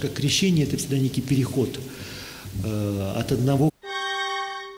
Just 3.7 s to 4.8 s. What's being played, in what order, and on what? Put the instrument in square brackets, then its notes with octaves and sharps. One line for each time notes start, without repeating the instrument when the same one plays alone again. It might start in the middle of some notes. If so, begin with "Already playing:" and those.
[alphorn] G4 [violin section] C#6 G6 A#6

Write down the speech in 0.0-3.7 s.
как крещение– это всегда некий переход э, от одного